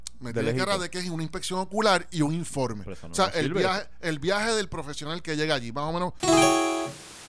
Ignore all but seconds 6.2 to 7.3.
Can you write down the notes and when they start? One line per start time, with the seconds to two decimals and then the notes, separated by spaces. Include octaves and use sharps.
6.23 F#4
6.28 E4
6.33 G#4
6.37 G5
6.42 C#5